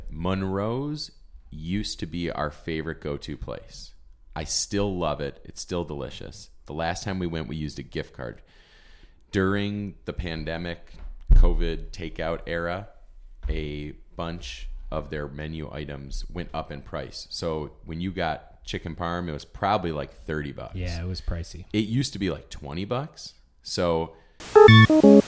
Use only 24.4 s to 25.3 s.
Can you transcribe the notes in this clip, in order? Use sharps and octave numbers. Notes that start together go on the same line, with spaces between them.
G#4 A4
A2 C#6 A6
D#4
G#3 C#4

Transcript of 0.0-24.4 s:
Monroe's used to be our favorite go to place. I still love it. It's still delicious. The last time we went, we used a gift card. During the pandemic, COVID takeout era, a bunch of their menu items went up in price. So when you got chicken parm, it was probably like 30 bucks. Yeah, it was pricey. It used to be like 20 bucks. So